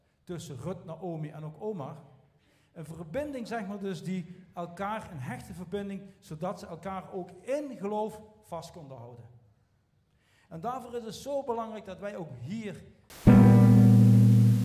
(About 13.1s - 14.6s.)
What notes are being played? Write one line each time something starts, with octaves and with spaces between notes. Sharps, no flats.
A#2 G3 B3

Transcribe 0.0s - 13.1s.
tussen Rut, Naomi en ook Omar, een verbinding, zeg maar dus, die elkaar, een hechte verbinding, zodat ze elkaar ook in geloof vast konden houden. En daarvoor is het zo belangrijk dat wij ook hier,